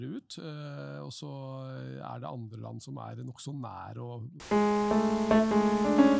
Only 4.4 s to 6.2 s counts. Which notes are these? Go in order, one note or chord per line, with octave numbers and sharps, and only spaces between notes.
G#3
A3
A3
G#3
D4
C#4